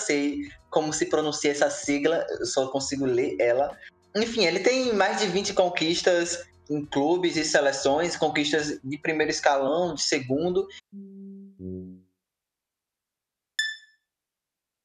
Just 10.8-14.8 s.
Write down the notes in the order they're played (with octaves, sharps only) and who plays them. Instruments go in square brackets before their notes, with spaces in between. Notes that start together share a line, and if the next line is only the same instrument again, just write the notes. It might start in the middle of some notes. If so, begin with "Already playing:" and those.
[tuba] G3
F#2
[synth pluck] A6